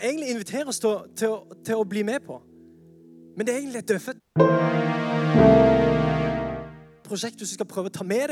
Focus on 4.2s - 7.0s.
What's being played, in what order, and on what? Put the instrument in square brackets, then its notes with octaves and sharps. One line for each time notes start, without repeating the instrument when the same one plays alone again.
[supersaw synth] D#3 A#3 [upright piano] E3 C5
[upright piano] C2 A3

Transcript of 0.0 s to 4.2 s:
egentlig inviterer oss til, til, til, å bli med på. Men det er egentlig et dødfødt